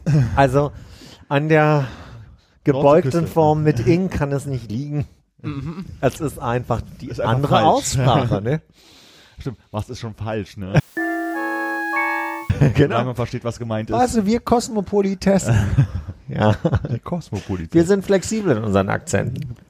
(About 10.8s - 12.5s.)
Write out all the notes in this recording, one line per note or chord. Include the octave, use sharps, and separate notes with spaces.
E4 G4 F5 A6
B3 A4 C#5 G#5
D5 A5 A#5 C#6 C#7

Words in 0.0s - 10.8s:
Also an der gebeugten. Form mit ing kann es nicht liegen. Es ist einfach die Ist einfach andere falsch. Aussprache, ne? Stimmt, was ist schon falsch, ne?